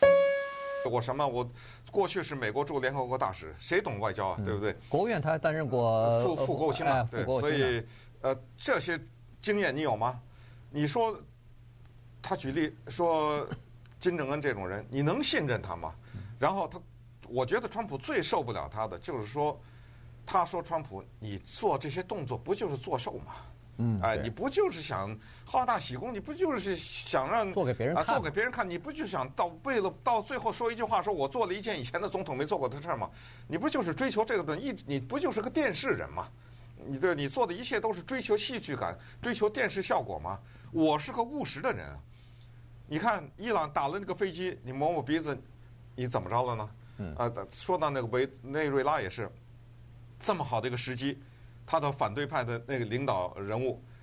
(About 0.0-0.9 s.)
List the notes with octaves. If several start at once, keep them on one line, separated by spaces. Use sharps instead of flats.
C#5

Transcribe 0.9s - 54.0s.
我什么？我过去是美国驻联合国大使，谁懂外交啊？对不对？国务院他还担任过副副国务卿嘛？对，所以呃，这些经验你有吗？你说他举例说金正恩这种人，你能信任他吗？然后他，我觉得川普最受不了他的就是说，他说川普你做这些动作不就是作秀吗？嗯，哎，你不就是想好大喜功？你不就是想让做给别人看？做给别人看？你不就想到为了到最后说一句话，说我做了一件以前的总统没做过的事儿吗？你不就是追求这个的？一你不就是个电视人吗？你对，你做的一切都是追求戏剧感，追求电视效果吗？我是个务实的人。你看伊朗打了那个飞机，你摸摸鼻子，你怎么着了呢？嗯啊，说到那个委内瑞拉也是这么好的一个时机。他的反对派的那个领导人物